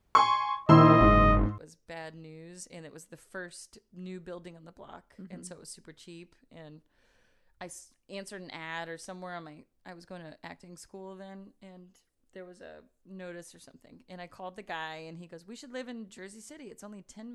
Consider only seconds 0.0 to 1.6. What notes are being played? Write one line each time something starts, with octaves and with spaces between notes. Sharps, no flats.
G#5 C6 C#6
A#1 D#3 E4 D#5 C6 E6
F#1 G#2